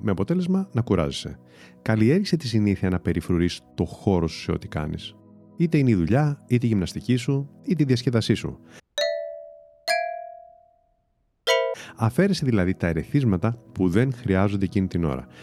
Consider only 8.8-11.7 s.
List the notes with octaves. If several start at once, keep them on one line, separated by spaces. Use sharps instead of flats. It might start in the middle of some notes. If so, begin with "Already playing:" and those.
D5 E5
E5 F5 G#6 D7
A#4 C5 E5 B5 C#7 F7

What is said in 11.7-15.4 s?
Αφαίρεσε δηλαδή τα ερεθίσματα που δεν χρειάζονται εκείνη την ώρα.